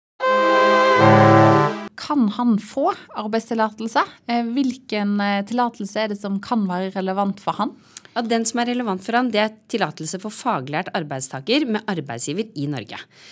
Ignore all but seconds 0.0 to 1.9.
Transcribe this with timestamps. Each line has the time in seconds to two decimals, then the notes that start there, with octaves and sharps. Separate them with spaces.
0.22 G#3 E4 G4 C5
0.98 A2 D3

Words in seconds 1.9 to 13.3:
Kan han få arbeidstillatelse? Eh, hvilken tillatelse er det som kan være relevant for han? Ja, Den som er relevant for han, det er tillatelse for faglært arbeidstaker med arbeidsgiver i Norge.